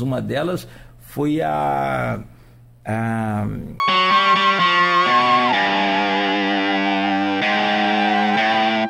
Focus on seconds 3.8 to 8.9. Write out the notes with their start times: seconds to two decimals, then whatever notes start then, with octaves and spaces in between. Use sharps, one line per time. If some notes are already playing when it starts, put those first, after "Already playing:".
Already playing: C#6
3.88 F#3
4.11 G3
4.36 G3
4.59 F3 C#6
5.06 B2
5.53 G2 G#5
6.48 G5
7.42 G#2
8.37 A2